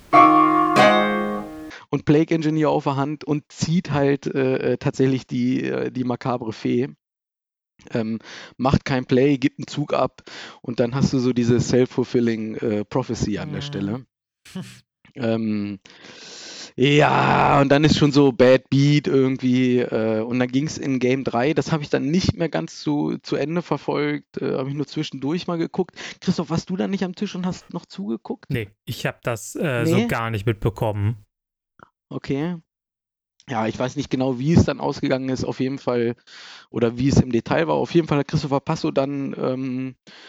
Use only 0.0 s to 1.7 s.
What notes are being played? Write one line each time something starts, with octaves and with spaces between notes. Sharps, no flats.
D#3 F4 F5 C#6 D6 E6
G#3 C5 F#5